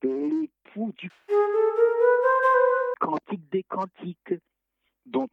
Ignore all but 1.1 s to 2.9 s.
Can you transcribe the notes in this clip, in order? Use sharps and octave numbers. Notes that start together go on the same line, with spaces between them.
G#4
A4
A#4
B4
C5
C5
B4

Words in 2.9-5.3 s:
cantique des cantiques dont